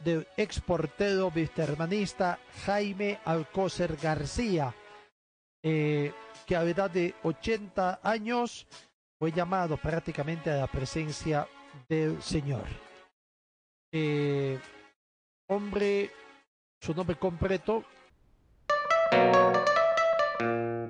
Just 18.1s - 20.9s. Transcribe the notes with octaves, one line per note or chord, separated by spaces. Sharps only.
D5
E5
B2 F#3 A#3
C#5
D5
D5
E5
E5
D5
A#2